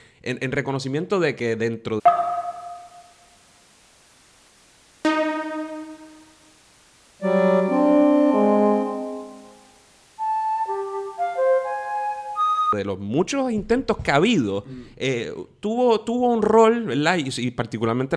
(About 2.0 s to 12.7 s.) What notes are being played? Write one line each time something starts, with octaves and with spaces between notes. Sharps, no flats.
F5 D#6
D#4
F#3 G3 D5
C4 D4
G#3
A5
G4
F5
C5
G#5
D#6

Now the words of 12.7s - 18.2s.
de los muchos intentos que ha habido, mm. eh, tuvo, tuvo un rol, ¿verdad? Y, particularmente